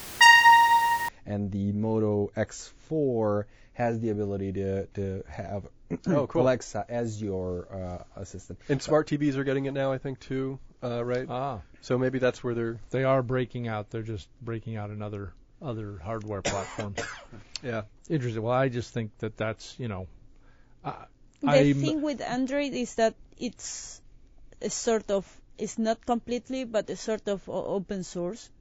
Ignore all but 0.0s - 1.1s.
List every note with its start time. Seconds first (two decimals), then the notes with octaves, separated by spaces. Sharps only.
0.21 A#5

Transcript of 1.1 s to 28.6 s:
and the Moto X4 has the ability to to have Oh, cool. Alexa as your uh, assistant. And smart TVs are getting it now, I think, too. Uh, right. Ah, So maybe that's where they're. they are breaking out. They're just breaking out another other other hardware platform. Yeah. Interesting. Well, I just think that that's you know, uh, The I'm thing with Android is that it's a sort of it's not completely, but a sort of open source.